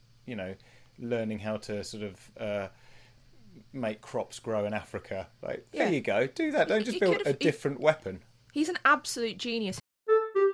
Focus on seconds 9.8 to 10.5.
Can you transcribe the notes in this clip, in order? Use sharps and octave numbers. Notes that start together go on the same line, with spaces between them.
A4
G4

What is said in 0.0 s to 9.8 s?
you know, learning how to sort of. Uh, Make crops grow in Africa. Like Yeah. there you go. Do that. Don't He- just he build a he- different weapon. He's an absolute genius.